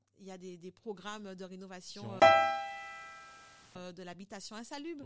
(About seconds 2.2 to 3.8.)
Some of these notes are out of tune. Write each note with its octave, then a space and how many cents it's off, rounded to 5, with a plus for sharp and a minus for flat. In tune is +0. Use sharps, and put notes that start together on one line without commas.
E5 +0 G5 +25